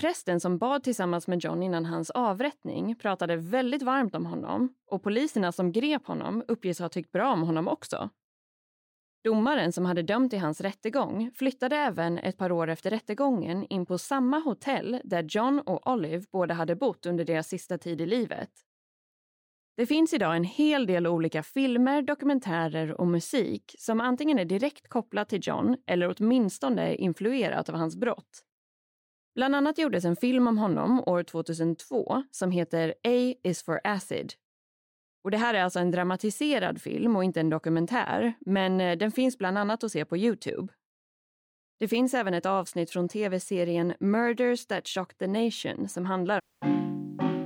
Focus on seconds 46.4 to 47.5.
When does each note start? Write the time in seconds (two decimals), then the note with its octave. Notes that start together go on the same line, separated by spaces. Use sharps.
46.62 D3 G3 A#3 D4 F4
47.19 E3 G#3 C4 D#4 F#4